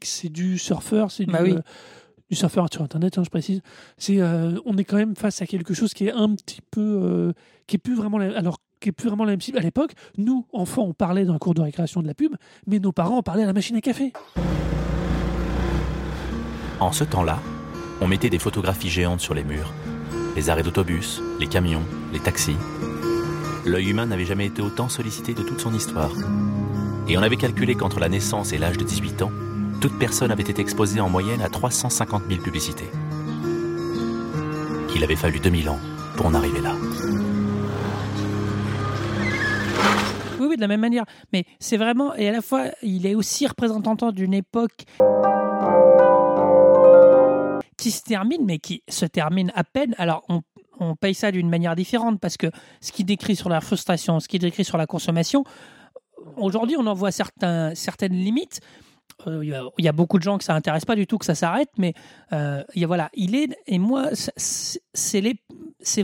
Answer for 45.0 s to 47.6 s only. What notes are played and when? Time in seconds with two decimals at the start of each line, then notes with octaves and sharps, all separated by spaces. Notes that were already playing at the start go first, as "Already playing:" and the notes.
Already playing: G#2 C3 D#3 G3 D#4
45.23 G4
45.61 G2 D3 F3
45.99 B4
46.36 G2 D3 F3
46.74 C5
46.84 D#5
46.93 F5
47.02 D#5
47.12 B2 G3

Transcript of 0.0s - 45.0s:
c'est du surfeur, c'est du, Bah oui. euh, du surfeur sur Internet, hein, je précise. C'est, euh, on est quand même face à quelque chose qui est un petit peu, euh, qui est plus vraiment, la, alors qui est plus vraiment la même cible. À l'époque, nous, enfants, on parlait d'un cours de récréation de la pub, mais nos parents, on parlait à la machine à café. En ce temps-là, on mettait des photographies géantes sur les murs. Les arrêts d'autobus, les camions, les taxis. L'œil humain n'avait jamais été autant sollicité de toute son histoire. Et on avait calculé qu'entre la naissance et l'âge de 18 ans, toute personne avait été exposée en moyenne à 350 000 publicités. Il avait fallu 2000 ans pour en arriver là. Oui, de la même manière. Mais c'est vraiment, et à la fois, il est aussi représentant d'une époque